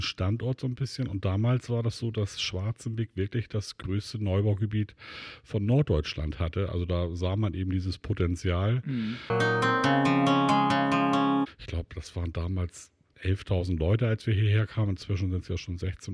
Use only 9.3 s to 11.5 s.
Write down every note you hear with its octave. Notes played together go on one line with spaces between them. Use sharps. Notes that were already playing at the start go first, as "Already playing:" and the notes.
Already playing: A#2 F#3
D#4
C4
C#3
F3
C#4
G#3
C#3
F3
C#4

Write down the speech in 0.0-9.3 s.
Standort so ein bisschen. Und damals war das so, dass Schwarzenbeck wirklich das größte Neubaugebiet von Norddeutschland hatte. Also da sah man eben dieses Potenzial. Mhm.